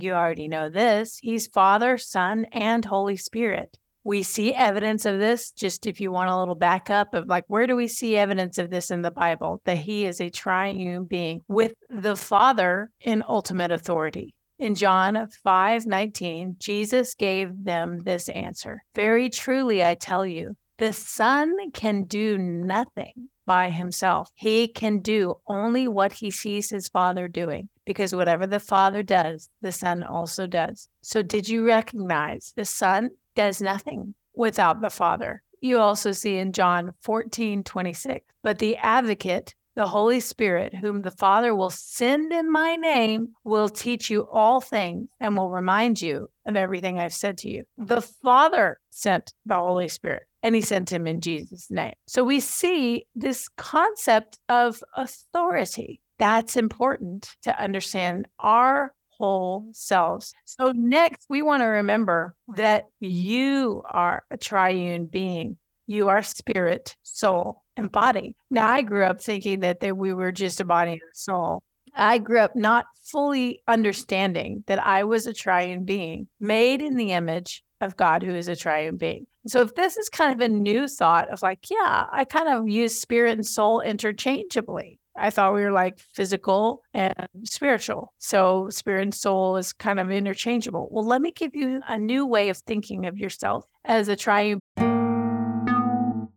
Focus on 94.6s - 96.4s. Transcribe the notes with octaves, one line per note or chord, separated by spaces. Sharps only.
A2 A#3
B3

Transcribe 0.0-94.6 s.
You already know this. He's Father, Son, and Holy Spirit. We see evidence of this. Just if you want a little backup of like, where do we see evidence of this in the Bible? That He is a triune being with the Father in ultimate authority. In John 5 19, Jesus gave them this answer Very truly, I tell you, the Son can do nothing by himself. He can do only what he sees his Father doing because whatever the Father does, the Son also does. So, did you recognize the Son does nothing without the Father? You also see in John 14, 26, but the advocate, The Holy Spirit, whom the Father will send in my name, will teach you all things and will remind you of everything I've said to you. The Father sent the Holy Spirit and he sent him in Jesus' name. So we see this concept of authority. That's important to understand our whole selves. So, next, we want to remember that you are a triune being. You are spirit, soul, and body. Now, I grew up thinking that, that we were just a body and a soul. I grew up not fully understanding that I was a triune being made in the image of God, who is a triune being. So, if this is kind of a new thought of like, yeah, I kind of use spirit and soul interchangeably. I thought we were like physical and spiritual. So spirit and soul is kind of interchangeable. Well, let me give you a new way of thinking of yourself as a triune